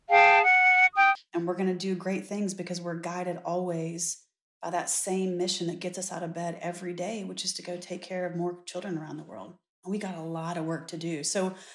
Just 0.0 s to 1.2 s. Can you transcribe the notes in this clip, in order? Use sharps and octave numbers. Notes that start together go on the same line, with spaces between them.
G#4 F5 G5 A5
F#5
G5 D#6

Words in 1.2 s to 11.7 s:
And we're going to do great things because we're guided always by that same mission that gets us out of bed every day, which is to go take care of more children around the world. And we got a lot of work to do. So